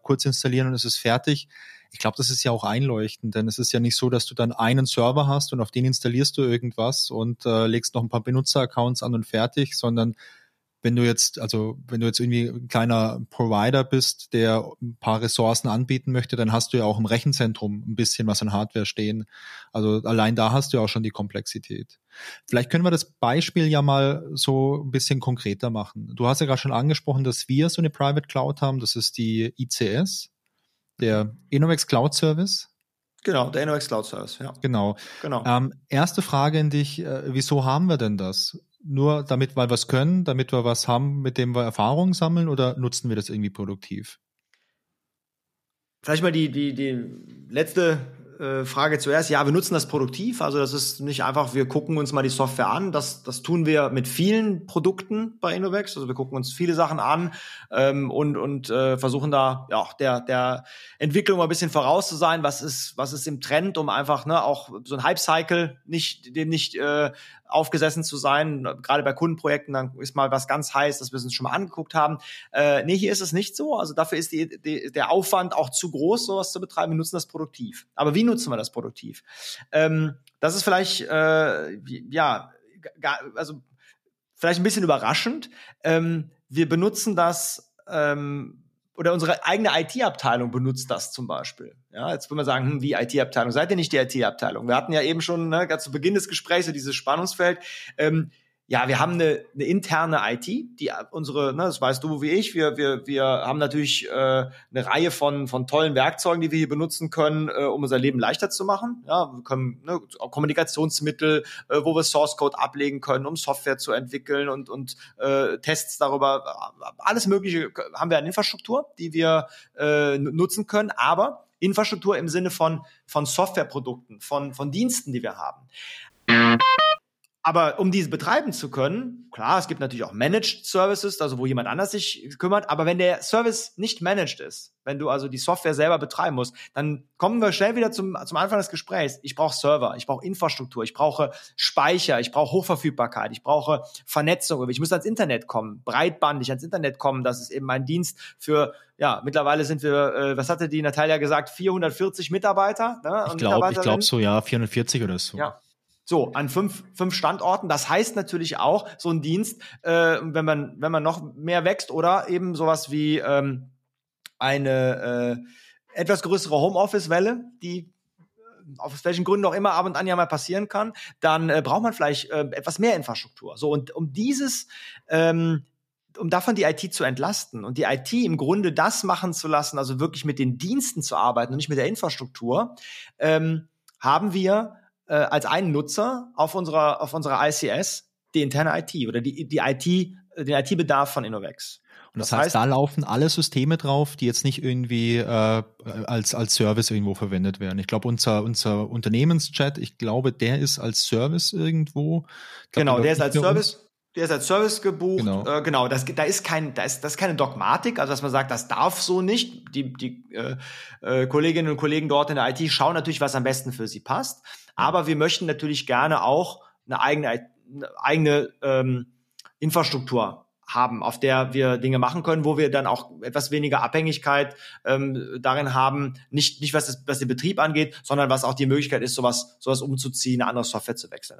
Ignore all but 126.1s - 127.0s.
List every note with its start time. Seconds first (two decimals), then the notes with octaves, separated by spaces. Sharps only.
126.29 A#2
126.61 C5
126.79 D#5